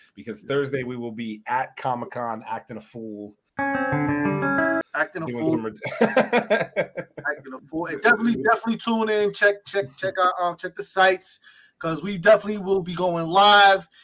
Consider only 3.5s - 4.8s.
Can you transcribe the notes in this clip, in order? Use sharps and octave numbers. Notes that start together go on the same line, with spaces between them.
C#4
C4
D3
D3
G3
C#4
E4